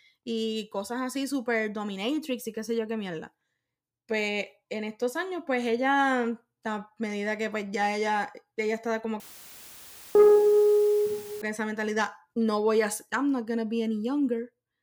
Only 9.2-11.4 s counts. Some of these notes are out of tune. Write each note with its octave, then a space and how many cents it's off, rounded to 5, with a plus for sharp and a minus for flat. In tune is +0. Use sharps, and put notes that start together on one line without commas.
G#4 +5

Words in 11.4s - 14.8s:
que en esa mentalidad, no voy a, I'm not gonna be any younger,